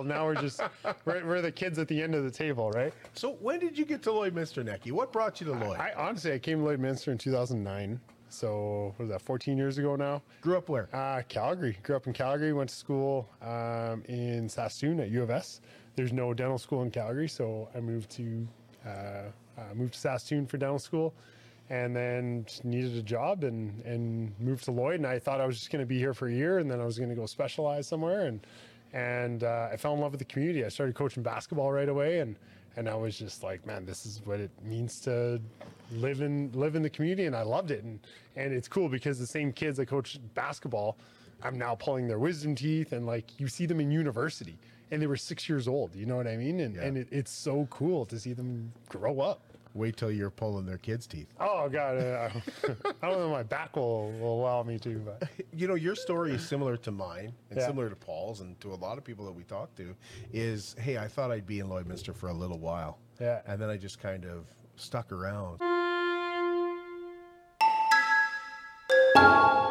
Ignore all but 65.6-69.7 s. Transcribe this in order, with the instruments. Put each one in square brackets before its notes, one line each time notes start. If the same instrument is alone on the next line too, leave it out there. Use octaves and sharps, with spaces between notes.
[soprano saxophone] F4
[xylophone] A5
E6 G#6 B6
C5 G#6
[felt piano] G#5 [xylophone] A5 C#6 F6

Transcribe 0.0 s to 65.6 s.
Now we're just we're, we're the kids at the end of the table, right? So when did you get to Lloydminster, Nekky? What brought you to Lloyd? I honestly I came to Lloydminster in 2009. So what was that? 14 years ago now. Grew up where? Uh, Calgary. Grew up in Calgary. Went to school um, in Saskatoon at U of S. There's no dental school in Calgary, so I moved to uh, uh, moved to Saskatoon for dental school, and then just needed a job and and moved to Lloyd. And I thought I was just going to be here for a year, and then I was going to go specialize somewhere. And and uh, I fell in love with the community. I started coaching basketball right away, and and I was just like, man, this is what it means to live in live in the community, and I loved it. And and it's cool because the same kids I coach basketball, I'm now pulling their wisdom teeth, and like you see them in university, and they were six years old. You know what I mean? And and it, it's so cool to see them grow up. Wait till you're pulling their kids' teeth. Oh God, uh, I don't know if my back will, will allow me to, but You know, your story is similar to mine and Yeah. similar to Paul's and to a lot of people that we talk to is, hey, I thought I'd be in Lloydminster for a little while. Yeah. And then I just kind of stuck around.